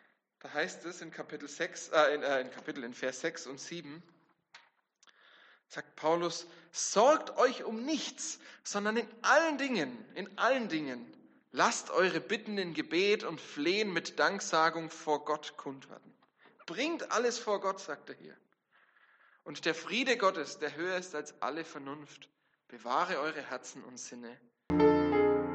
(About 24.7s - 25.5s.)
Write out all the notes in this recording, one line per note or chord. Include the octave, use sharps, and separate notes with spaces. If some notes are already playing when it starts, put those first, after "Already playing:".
Already playing: F2 D3 F3
A4
G#4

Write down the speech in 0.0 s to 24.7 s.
da heißt es in Kapitel 6, äh, in, äh, in Kapitel in Vers 6 und 7, sagt Paulus, sorgt euch um nichts, sondern in allen Dingen, in allen Dingen, lasst eure Bitten in Gebet und Flehen mit Danksagung vor Gott kund werden. Bringt alles vor Gott, sagt er hier. Und der Friede Gottes, der höher ist als alle Vernunft, bewahre eure Herzen und Sinne